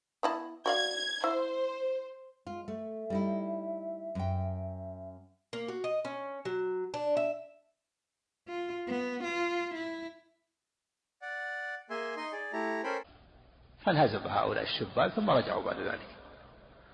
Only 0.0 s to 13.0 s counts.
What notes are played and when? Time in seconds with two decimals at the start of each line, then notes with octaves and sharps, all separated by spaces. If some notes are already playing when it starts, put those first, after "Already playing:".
0.23 B3 E4 A5
0.66 F#4 D5 F5 G#6
1.24 E4 C5
2.47 G#3 F4
2.68 A3 E5
3.10 G3 D#4 E4
4.15 F#2 G5
5.53 A#3
5.68 F#4
5.84 D#5
6.05 C#4
6.45 F#3
6.94 D4
7.17 E5
8.48 F4
8.87 B3
9.25 F4
9.75 E4
11.22 D5 F#5
11.90 A#3 G#4 E5 G#5 C6
12.17 D#4 D#5 C6
12.33 G#4 D5
12.53 A3 E4 G4 A#5
12.84 C#4 A4 A#4 C5 G5 B5